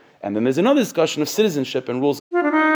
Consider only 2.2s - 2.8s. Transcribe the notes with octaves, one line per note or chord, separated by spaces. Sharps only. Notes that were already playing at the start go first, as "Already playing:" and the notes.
F4
D4
D#4